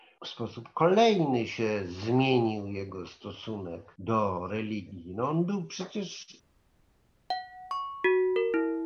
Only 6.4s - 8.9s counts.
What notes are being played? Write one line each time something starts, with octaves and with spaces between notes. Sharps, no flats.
F#5
C#6
F#4
A#4
E4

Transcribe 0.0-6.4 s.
w sposób kolejny się zmienił jego stosunek do religii. No on był przecież,